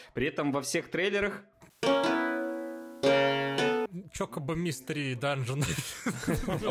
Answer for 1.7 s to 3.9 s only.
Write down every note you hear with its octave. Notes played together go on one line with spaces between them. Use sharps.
A#3 C#4
B3 E4
C#3 A#3
B3 A4